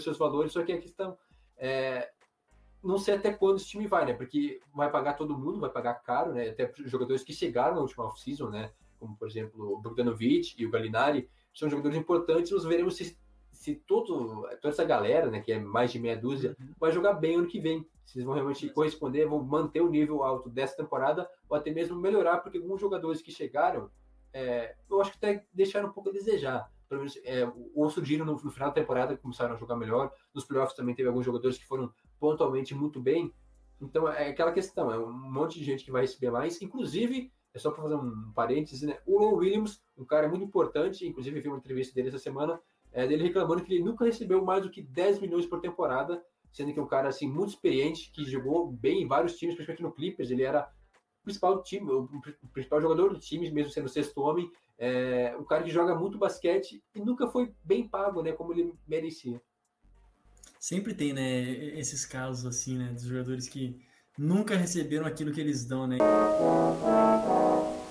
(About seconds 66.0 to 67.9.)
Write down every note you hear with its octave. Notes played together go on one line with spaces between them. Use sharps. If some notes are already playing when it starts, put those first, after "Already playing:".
Already playing: G#2 F#3 A3 D#4
D#2 C#3 E3 B3
F#2 D#3 A3 E4
G#2 D#3 F#3 B3 D#4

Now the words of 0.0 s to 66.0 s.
seus valores, só que a questão é, não sei até quando esse time vai, né? Porque vai pagar todo mundo, vai pagar caro, né? Até jogadores que chegaram na última off-season, né? Como, por exemplo, o Bogdanovic e o Galinari, são jogadores importantes, nós veremos se, se todo, toda essa galera, né, que é mais de meia dúzia, uhum. vai jogar bem ano que vem. Se eles vão realmente corresponder, vão manter o nível alto dessa temporada, ou até mesmo melhorar, porque alguns jogadores que chegaram, é, eu acho que até deixaram um pouco a desejar pelo menos é, ou surgiram no, no, final da temporada, começaram a jogar melhor. Nos playoffs também teve alguns jogadores que foram pontualmente muito bem. Então é aquela questão, é um monte de gente que vai receber mais, inclusive, é só para fazer um parênteses, né? O Ron Williams, um cara muito importante, inclusive vi uma entrevista dele essa semana, é, dele reclamando que ele nunca recebeu mais do que 10 milhões por temporada, sendo que é um cara assim muito experiente, que jogou bem em vários times, principalmente no Clippers, ele era principal time, o principal jogador do time, mesmo sendo o sexto homem, é, um cara que joga muito basquete e nunca foi bem pago, né, como ele merecia. Sempre tem, né, esses casos assim, né, dos jogadores que nunca receberam aquilo que eles dão, né?